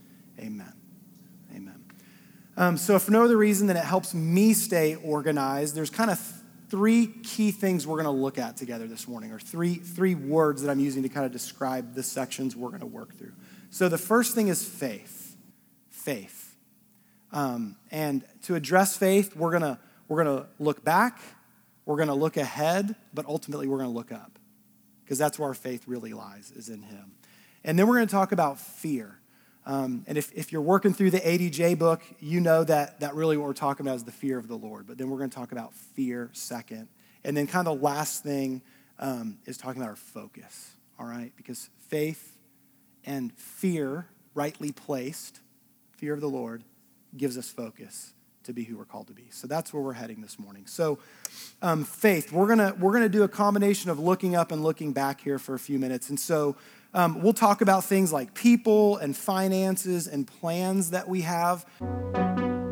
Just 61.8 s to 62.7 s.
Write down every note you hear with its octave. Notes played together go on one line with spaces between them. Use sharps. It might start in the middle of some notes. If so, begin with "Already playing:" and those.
Already playing: F#2 F#3 B3
G2 F#3 B3
B3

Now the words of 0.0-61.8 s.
Amen. Amen. Um, so, for no other reason than it helps me stay organized, there's kind of three key things we're going to look at together this morning, or three, three words that I'm using to kind of describe the sections we're going to work through. So, the first thing is faith. Faith. Um, and to address faith, we're going we're gonna look back, we're going to look ahead, but ultimately we're going to look up because that's where our faith really lies, is in Him. And then we're going to talk about fear. Um, and if, if you're working through the ADJ book, you know that, that really what we're talking about is the fear of the Lord. But then we're going to talk about fear second. And then, kind of the last thing um, is talking about our focus, all right? Because faith and fear, rightly placed, fear of the Lord, gives us focus to be who we're called to be. So that's where we're heading this morning. So, um, faith, we're gonna we're gonna do a combination of looking up and looking back here for a few minutes. And so um, we'll talk about things like people and finances and plans that we have.